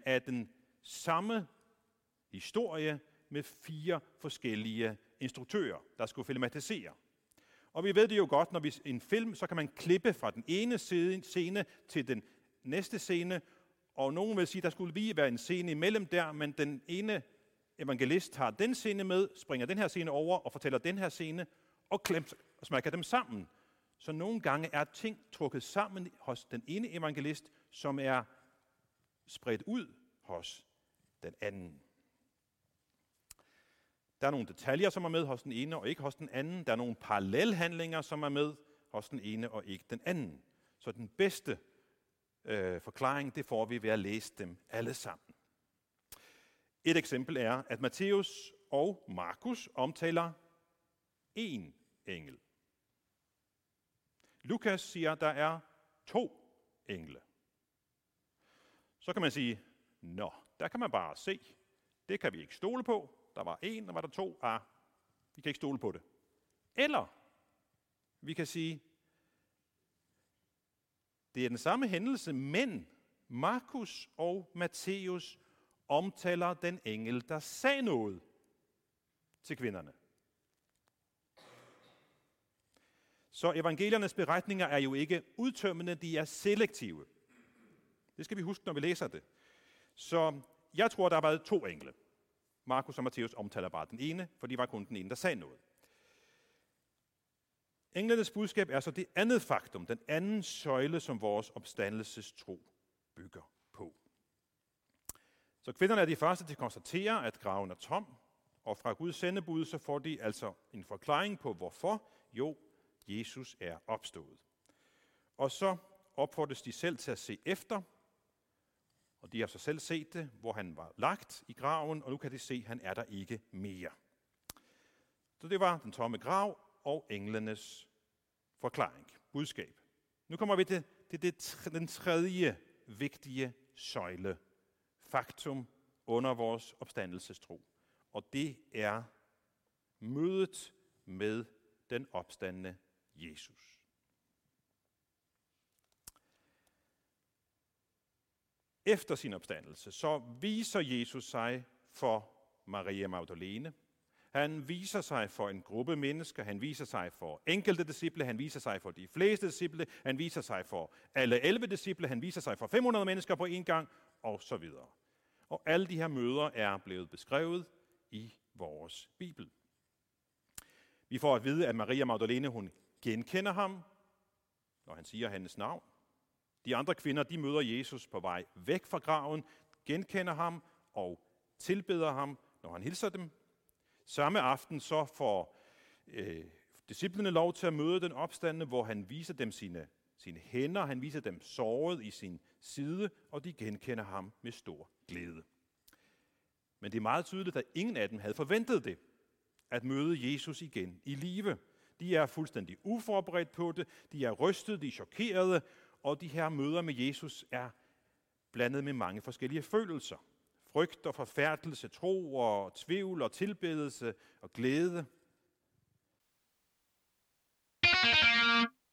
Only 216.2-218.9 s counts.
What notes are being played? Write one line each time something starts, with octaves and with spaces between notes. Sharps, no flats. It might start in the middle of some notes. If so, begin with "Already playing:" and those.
F4
F#4
A#3
D#4
A#3